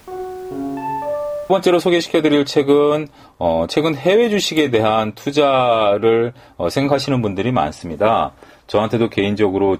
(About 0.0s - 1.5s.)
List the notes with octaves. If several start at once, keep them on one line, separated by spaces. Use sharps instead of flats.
F#4
C#3
A5
D5